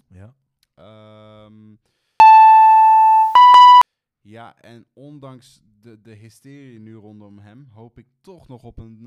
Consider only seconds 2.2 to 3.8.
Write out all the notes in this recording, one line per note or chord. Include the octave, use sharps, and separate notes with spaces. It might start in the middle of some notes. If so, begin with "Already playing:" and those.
Already playing: A5
B5
B5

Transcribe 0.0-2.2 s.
ja, Ehm,